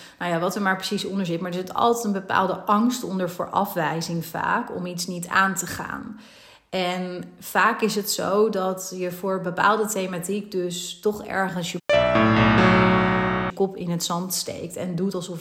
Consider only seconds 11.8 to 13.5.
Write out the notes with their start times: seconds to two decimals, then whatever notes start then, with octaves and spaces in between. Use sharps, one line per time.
11.89 D5
11.93 B1 E5
12.15 A2
12.36 B1
12.58 F#3